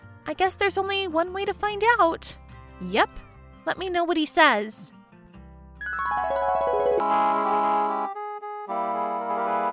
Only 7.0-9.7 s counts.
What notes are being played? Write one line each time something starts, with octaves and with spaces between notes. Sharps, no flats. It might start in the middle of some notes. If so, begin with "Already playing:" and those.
Already playing: G#3 C#4 E4
G#4
G#4
G4
G#4
G#4
G4
G#4
G#4
G3 A#3 E4 G4
G#4
A#4
G#4
G4 A#4
G#4 B4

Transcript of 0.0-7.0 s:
I guess there's only one way to find out. Yep. Let me know what he says.